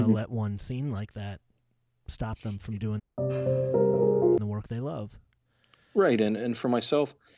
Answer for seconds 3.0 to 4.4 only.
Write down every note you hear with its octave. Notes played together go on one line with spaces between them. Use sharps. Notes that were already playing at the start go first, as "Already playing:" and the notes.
C3 D5
C3 C5
G3 A#4
A#4
G3 G#4
F4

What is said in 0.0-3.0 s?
to let one scene like that stop them from doing